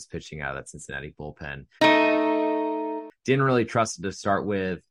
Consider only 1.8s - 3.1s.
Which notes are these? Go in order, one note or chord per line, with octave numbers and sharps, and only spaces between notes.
A3 D#4